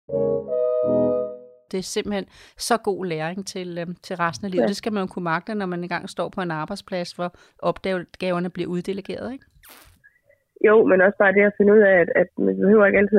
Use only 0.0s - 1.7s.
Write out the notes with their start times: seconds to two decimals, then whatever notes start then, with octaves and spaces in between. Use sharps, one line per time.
0.10 E2 C#3 G#3 A#4 C#5
0.47 B4 D#5
0.82 E2 B2 G#3 B3 D#4